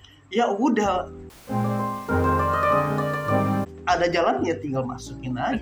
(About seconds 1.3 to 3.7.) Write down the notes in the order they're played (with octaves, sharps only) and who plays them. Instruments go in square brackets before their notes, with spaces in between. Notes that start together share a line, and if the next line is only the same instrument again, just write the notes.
[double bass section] A#2 G#3 C4
[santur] D5
C5
[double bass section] F2 D#3 G#3 C4 [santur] A#4
[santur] C5
D5
D#5
D5
[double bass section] D3 G#3 C4 [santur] D#5
[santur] D5
D5
[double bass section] G#2 D#3 G3 C4 [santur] D5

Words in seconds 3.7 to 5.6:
ada jalan ya tinggal masukin aja.